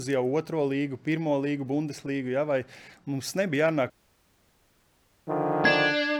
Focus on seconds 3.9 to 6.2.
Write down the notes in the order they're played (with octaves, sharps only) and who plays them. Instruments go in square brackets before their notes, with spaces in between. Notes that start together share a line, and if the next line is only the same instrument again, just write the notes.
[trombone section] D3 D#3 F3
[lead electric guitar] D4 [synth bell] G#6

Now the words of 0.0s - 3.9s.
uz jau otro līgu, pirmo līgu, Bundeslīgu. Ja, mums nebija jārunā